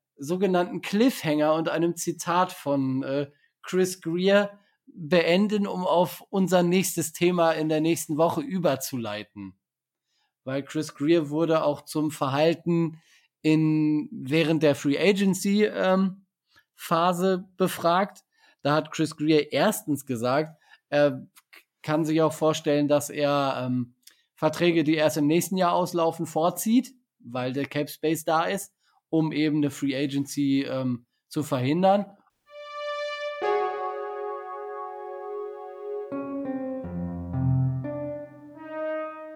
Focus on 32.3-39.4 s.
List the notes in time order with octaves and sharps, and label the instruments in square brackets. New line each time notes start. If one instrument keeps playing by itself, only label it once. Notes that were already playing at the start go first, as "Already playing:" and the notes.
[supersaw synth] D5
[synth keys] F#4 G#4 C#5
[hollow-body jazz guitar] C#4
C4
F2
C3
D4
[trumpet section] D#4